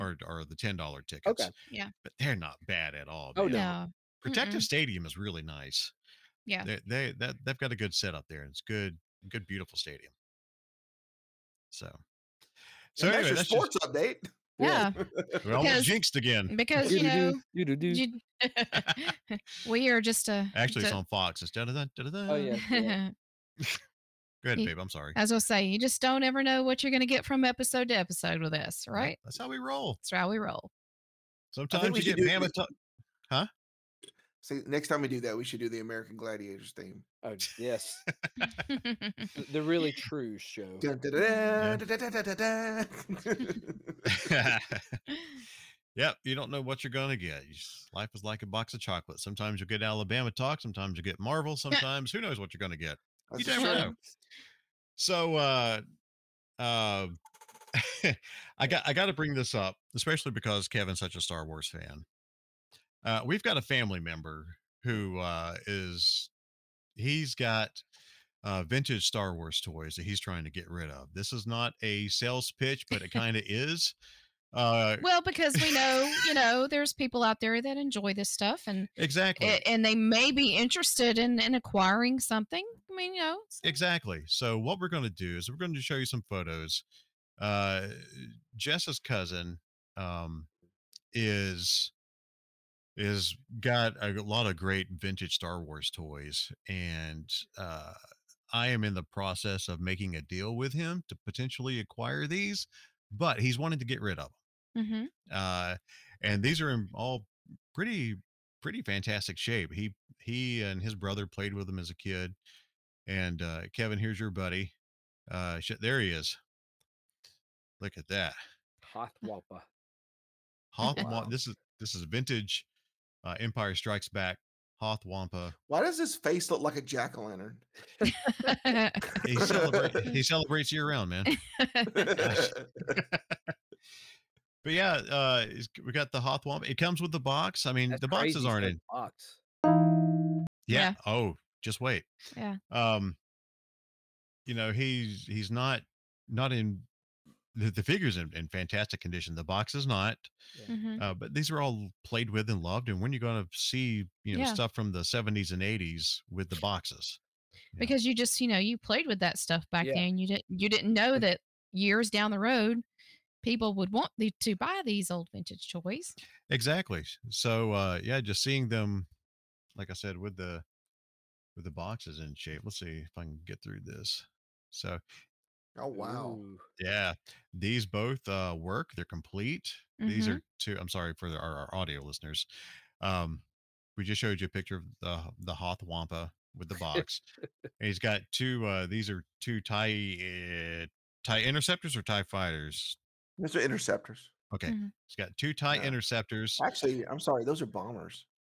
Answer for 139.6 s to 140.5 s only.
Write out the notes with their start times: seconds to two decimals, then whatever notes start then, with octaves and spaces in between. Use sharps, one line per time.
139.64 E3 D#4 E4 F5